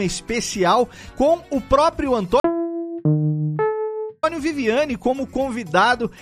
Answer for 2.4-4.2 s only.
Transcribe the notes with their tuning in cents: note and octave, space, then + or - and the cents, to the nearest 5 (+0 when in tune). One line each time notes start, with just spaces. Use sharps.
E4 +35
D#3 -40
A4 -25